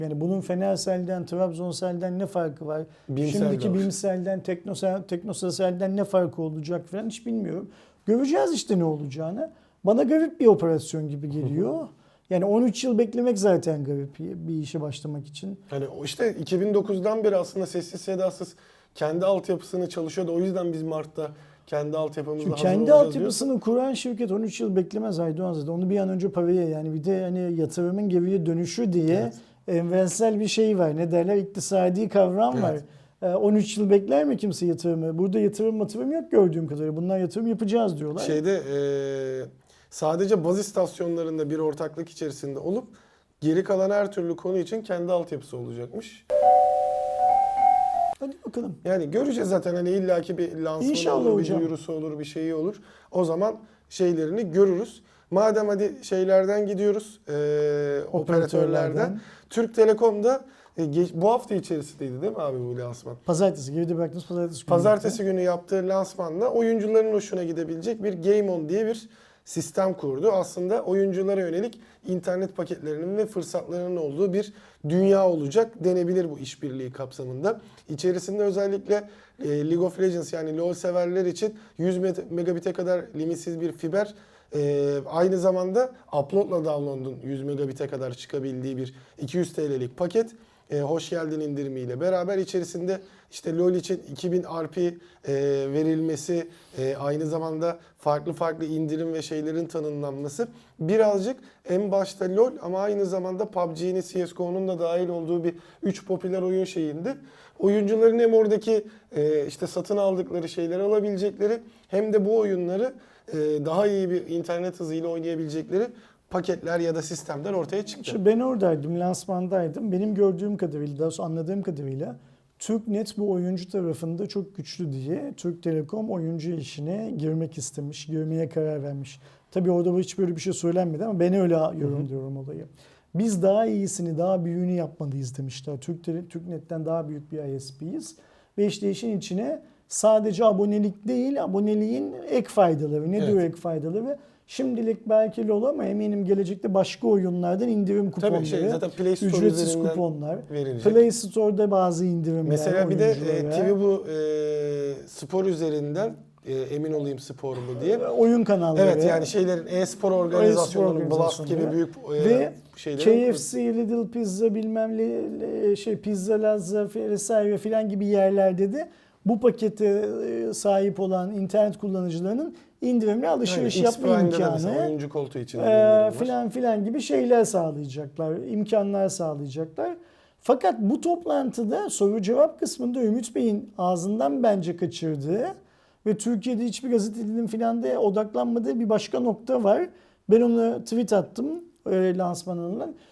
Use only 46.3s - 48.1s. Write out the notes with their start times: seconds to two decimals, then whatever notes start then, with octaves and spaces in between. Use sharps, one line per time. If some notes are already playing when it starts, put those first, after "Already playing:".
Already playing: C5 D5
46.42 F#5
47.19 F#5
47.29 G5
47.57 G5
47.61 F#5
47.94 F5